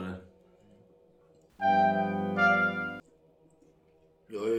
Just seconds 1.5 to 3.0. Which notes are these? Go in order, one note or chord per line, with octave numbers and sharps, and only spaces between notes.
G2 F3 B3 E5 G5
D5 F5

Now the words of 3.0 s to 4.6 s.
Jag